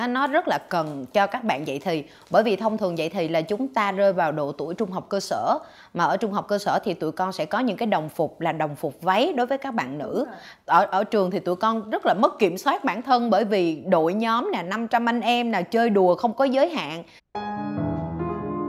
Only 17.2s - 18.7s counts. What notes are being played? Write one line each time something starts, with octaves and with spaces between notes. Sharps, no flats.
G#3 G#5
D3
E2 E5
E2
G#3 F4
G#4
D3 F4